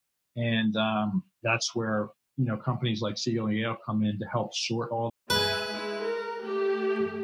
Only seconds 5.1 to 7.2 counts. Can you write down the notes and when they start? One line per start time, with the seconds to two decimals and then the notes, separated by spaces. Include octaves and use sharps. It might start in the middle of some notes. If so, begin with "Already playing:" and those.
5.30 G#3 B4 E5 G#5
5.70 G#3 E4
6.02 A#4
6.44 A3 G4